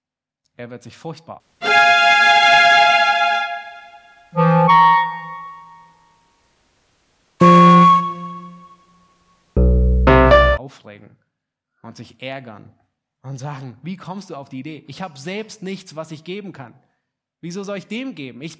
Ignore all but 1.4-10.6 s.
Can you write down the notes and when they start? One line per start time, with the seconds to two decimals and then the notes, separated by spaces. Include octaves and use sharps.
1.64 F5 G#5
4.36 E3 F3
4.68 A#5 C#6
7.41 F3 C#6
9.57 B1
10.07 C3
10.31 D5